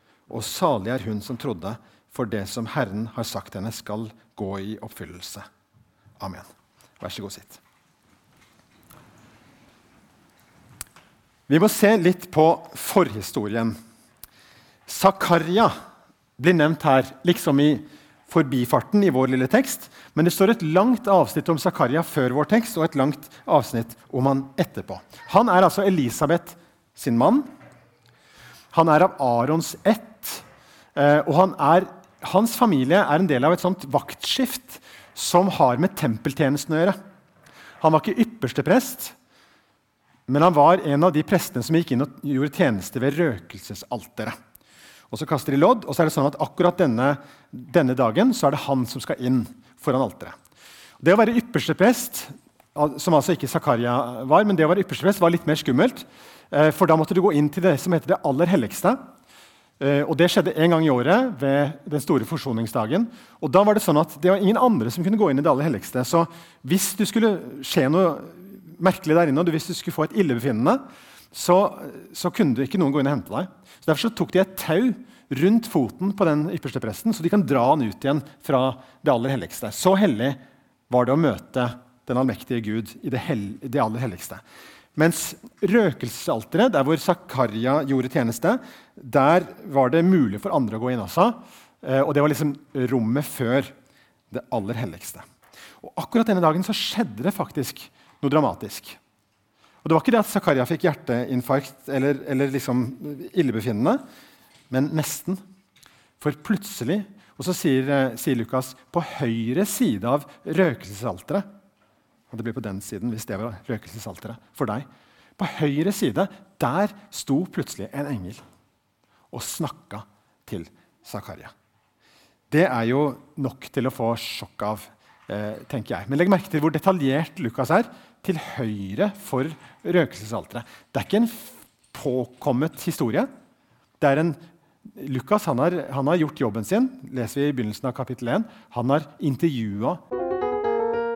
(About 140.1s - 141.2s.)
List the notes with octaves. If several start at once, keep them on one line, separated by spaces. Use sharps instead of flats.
B3 F#4
C4 F4
F#4
B3 G#4
G#4
A#3 G#4
A4
A#4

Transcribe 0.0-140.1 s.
Og salig er hun som trodde, for det som Herren har sagt henne, skal gå i oppfyllelse. Amen. Vær så god, sitt. Vi må se litt på forhistorien. Zakaria blir nevnt her, liksom i forbifarten i vår lille tekst, men det står et langt avsnitt om Zakaria før vår tekst og et langt avsnitt om han etterpå. Han er altså Elisabeth sin mann. Han er av Arons ett. Eh, og han er, hans familie er en del av et sånt vaktskift som har med tempeltjenesten å gjøre. Han var ikke ypperste prest, men han var en av de prestene som gikk inn og gjorde tjeneste ved røkelsesalteret. Og så kaster de lodd, og så er det sånn at akkurat denne, denne dagen så er det han som skal inn foran alteret. Det å være ypperste prest, som altså ikke Zakaria var, men det å være ypperste prest var litt mer skummelt. Eh, for da måtte du gå inn til det som heter det aller helligste. Eh, og Det skjedde en gang i året ved den store forsoningsdagen. Og da var Det sånn at det var ingen andre som kunne gå inn i det aller helligste. Så hvis du skulle skje noe merkelig der inne, og hvis du skulle få et illebefinnende, så, så kunne ikke noen gå inn og hente deg. Så Derfor så tok de et tau rundt foten på den ypperste presten, så de kan dra han ut igjen fra det aller helligste. Så hellig var det å møte den allmektige Gud i det, hel det aller helligste. Mens røkelsesalteret, der hvor Zakaria gjorde tjeneste, der var det mulig for andre å gå inn også. Eh, og det var liksom rommet før det aller helligste. Og Akkurat denne dagen så skjedde det faktisk noe dramatisk. Og Det var ikke det at Zakaria fikk hjerteinfarkt eller, eller liksom illebefinnende, men nesten. For plutselig Og så sier, eh, sier Lukas på høyre side av røkelsesalteret og det blir på den siden hvis det var røkelsesalteret for deg. På høyre side der sto plutselig en engel og snakka til Zakaria. Det er jo nok til å få sjokk av, eh, tenker jeg. Men legg merke til hvor detaljert Lukas er. Til høyre for røkelsesalteret. Det er ikke en påkommet historie. Det er en Lukas han har, han har, gjort jobben sin. leser vi i begynnelsen av kapittel 1. Han har intervjua